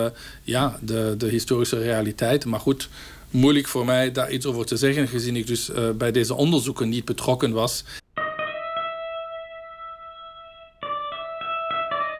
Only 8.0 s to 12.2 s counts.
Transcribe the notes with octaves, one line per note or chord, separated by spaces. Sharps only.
D#5
D#5
E5
E5
D5
E5
E5
E5
D5
D#5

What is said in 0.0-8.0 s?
ja, de, de historische realiteit. Maar goed, moeilijk voor mij daar iets over te zeggen, gezien ik dus uh, bij deze onderzoeken niet betrokken was.